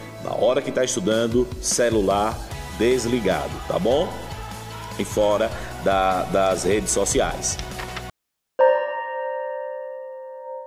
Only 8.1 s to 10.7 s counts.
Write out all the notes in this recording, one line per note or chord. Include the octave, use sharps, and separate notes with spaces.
C5 D5 A#5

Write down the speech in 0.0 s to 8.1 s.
na hora que está estudando, celular desligado, tá bom? E fora da, das redes sociais.